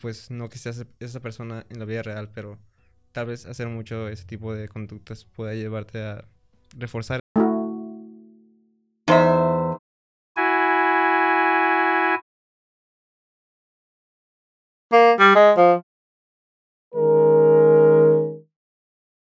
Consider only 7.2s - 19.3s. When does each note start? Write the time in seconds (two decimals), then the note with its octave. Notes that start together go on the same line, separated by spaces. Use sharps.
7.36 A3 E4 F#4
9.08 E2 D#4 C5 E5
10.37 E4 F#4 G#5
14.93 A#3
15.19 G3
15.36 G#3
15.57 F3
16.95 D#3 G#3 C#4 A#4